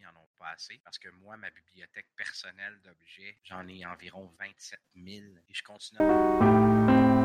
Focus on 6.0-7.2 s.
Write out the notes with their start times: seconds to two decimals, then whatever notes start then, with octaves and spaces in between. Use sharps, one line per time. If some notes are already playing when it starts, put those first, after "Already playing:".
Already playing: G3 D#4
6.09 F#4
6.40 A2 G4
6.88 C4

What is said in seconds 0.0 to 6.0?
n'en ont pas assez. Parce que moi, ma bibliothèque personnelle d'objets, j'en ai environ 27 000 et je continue